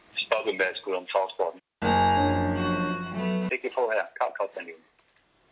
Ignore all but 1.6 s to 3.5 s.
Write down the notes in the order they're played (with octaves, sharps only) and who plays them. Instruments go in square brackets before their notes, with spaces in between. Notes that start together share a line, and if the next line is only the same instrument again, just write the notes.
[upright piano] F#1 [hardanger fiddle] G#4 A#5
[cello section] F#2 F3 [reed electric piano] D4 C#5
[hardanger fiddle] F#4
[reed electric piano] F#3 [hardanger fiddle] A3 B3